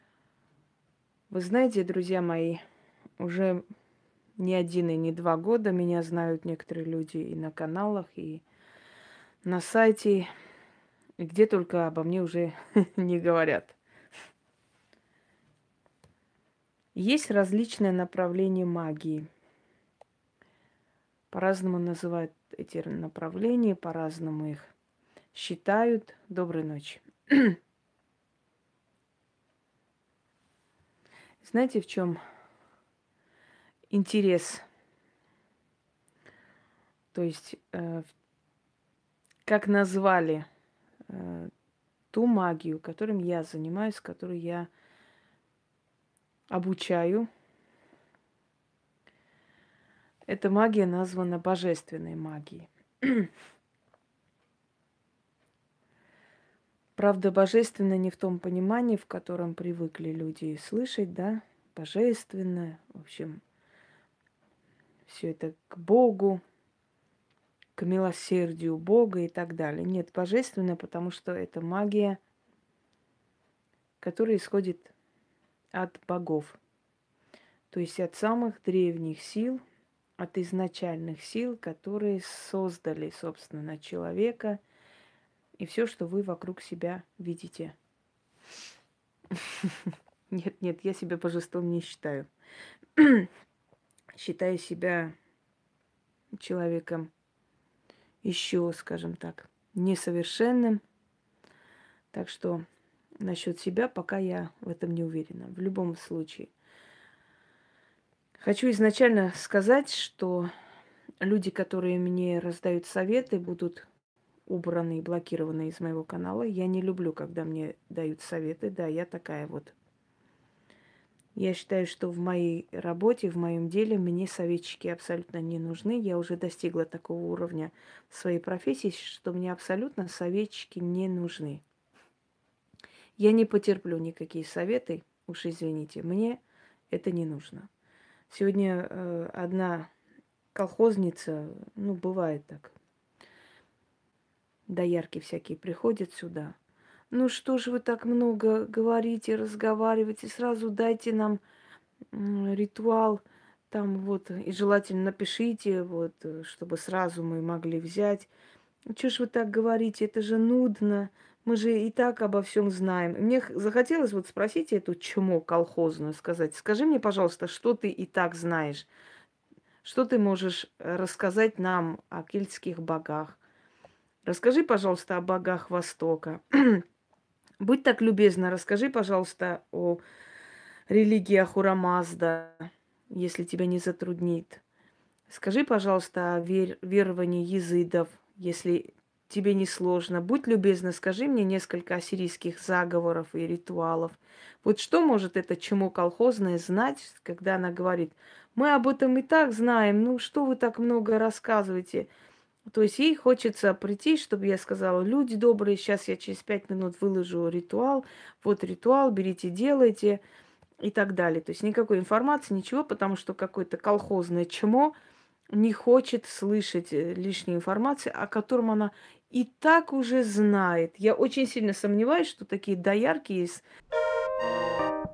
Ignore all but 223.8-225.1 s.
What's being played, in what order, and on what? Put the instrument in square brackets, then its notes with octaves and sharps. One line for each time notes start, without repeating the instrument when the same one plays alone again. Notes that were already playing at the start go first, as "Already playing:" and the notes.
[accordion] A#4 [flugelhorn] C5 [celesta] D#5
[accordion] A#2 E3 A#5
[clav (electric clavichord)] D#4 G4 D5